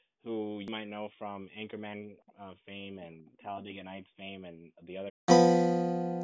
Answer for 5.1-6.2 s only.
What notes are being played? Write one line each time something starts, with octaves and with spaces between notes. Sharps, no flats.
F3 B3 B5